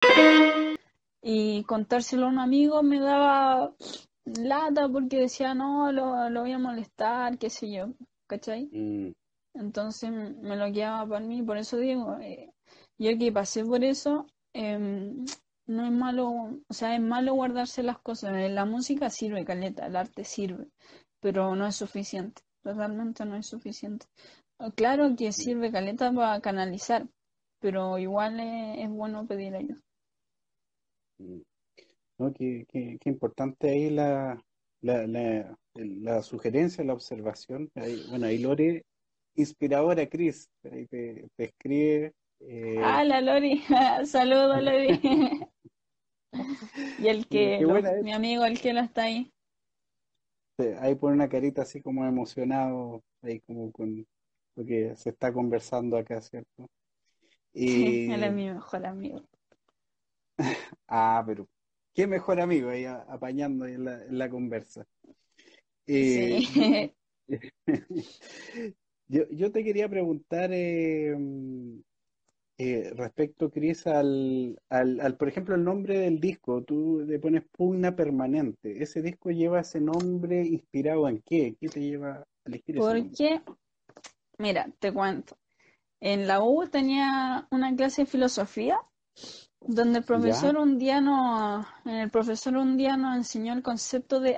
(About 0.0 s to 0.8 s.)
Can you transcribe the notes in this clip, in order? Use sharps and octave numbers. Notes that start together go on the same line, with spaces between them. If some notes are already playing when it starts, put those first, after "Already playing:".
B4
C5
D#4